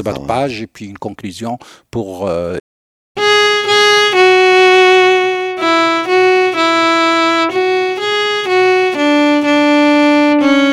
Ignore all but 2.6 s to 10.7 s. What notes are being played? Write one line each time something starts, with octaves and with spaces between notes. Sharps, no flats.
G#4
G#4
F#4
E4
F#4
E4
F#4
G#4
F#4
D4
D4
C#4